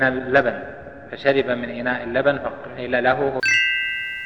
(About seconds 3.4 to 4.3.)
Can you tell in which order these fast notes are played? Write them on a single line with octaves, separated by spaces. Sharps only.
G6 E7 C7 B6 F7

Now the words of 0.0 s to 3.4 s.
اللبن فشرب من إناء اللبن فقيل له